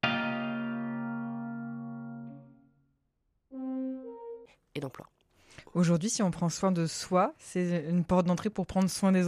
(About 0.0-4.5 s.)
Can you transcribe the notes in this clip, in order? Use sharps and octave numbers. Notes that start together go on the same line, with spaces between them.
C#3 A#3 F4 G4 D#5 F5
C4
A#4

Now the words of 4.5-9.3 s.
et, d'emploi. Aujourd'hui, si on prend soin de soi, c'est une porte d'entrée pour prendre soin des